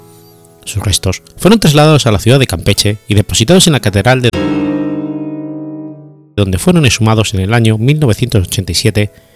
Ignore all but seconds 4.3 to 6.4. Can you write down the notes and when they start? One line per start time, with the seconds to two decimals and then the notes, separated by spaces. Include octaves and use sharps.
4.33 D3 G3 D#4 E4 A#4 C5